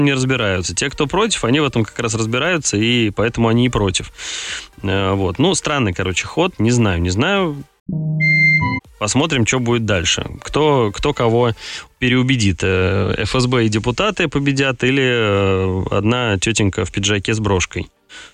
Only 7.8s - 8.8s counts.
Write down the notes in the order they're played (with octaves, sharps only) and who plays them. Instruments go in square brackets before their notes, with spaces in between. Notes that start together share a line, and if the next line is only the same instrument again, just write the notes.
[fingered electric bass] D#3 F#3
[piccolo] C7
[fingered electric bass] G2 A#2 C4 [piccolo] B5